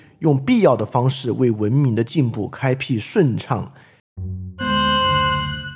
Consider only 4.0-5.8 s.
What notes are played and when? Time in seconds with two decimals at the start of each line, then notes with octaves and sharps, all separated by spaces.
4.17 F#2
4.61 D2 G#3 B3 C5 F#6
5.02 F#1 D2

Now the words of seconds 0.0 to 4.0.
用必要的方式为文明的进步开辟顺畅、